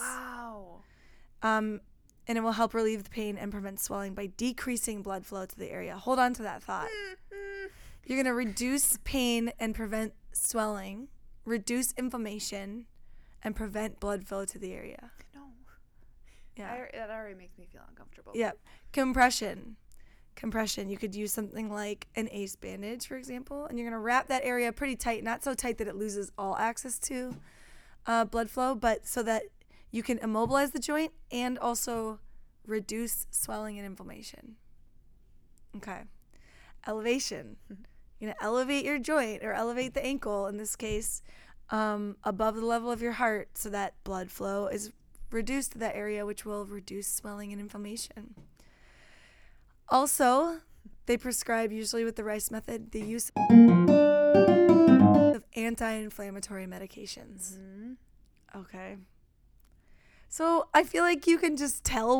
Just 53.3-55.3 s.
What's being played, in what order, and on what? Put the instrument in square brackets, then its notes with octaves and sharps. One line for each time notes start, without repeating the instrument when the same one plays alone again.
[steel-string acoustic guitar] G#5
A#3
F3
D4
G4
F4
E4
C4
G#2
D4